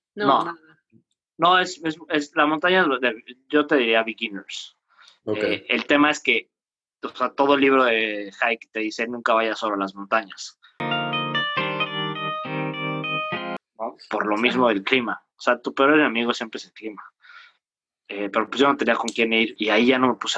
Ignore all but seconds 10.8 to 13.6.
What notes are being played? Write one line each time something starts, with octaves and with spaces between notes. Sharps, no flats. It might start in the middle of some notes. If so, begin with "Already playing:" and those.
Already playing: D3 F3 A#3 D#4
F5
D#5
D5
D#3 G3 D4 C5
D#5
D5
D#5
D#3 G3 C4
D5
D#5
F3 G#3 C4 F4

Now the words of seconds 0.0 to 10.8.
No, no. No, es, es, es- la montaña, de- yo te diría beginners. Eh, el tema es que, o sea, todo libro de hike te dice nunca vayas sobre las montañas,